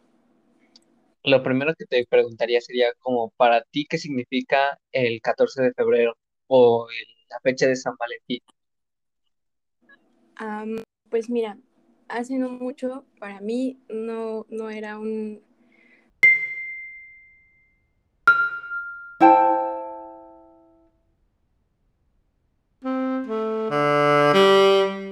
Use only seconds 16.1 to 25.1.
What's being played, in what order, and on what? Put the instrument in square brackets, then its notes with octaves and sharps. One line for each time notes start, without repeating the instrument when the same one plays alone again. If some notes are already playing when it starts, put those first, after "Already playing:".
[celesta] C7
F6
[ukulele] E4 C5 G5 A5
[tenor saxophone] C4
A3
D3
G3